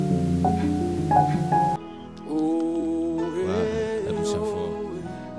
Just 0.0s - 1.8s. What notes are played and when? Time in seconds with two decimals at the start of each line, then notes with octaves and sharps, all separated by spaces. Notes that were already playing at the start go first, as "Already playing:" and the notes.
Already playing: D3 F#3 F5
0.10 F2
0.27 F2
0.44 G#3 F#5
0.63 D4
0.80 F4
0.98 D#3
1.11 G#5
1.16 D3 F#5
1.34 F3
1.52 G#5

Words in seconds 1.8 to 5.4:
Oh, eh, abusuafoɔ oh.